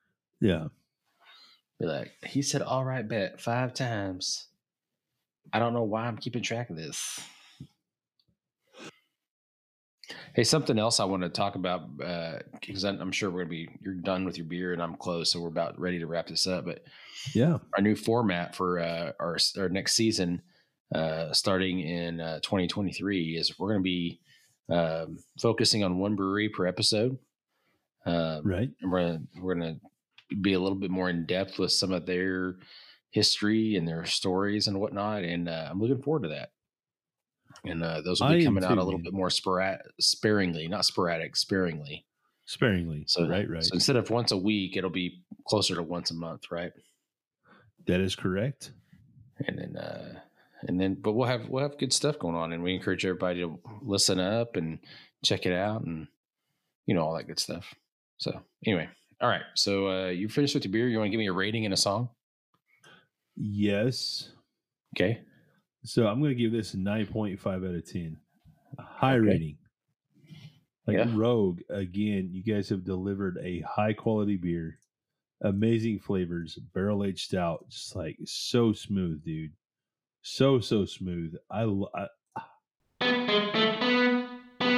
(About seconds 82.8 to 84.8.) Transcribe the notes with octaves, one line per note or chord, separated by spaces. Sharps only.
B3
G#3
A3
B3
B3